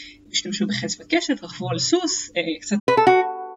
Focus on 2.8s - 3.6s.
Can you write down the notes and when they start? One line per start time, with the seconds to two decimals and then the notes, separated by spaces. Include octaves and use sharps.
2.88 B4
2.97 A4
3.07 F#4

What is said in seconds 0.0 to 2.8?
השתמשו בחץ וקשת, רכבו על סוס, קצת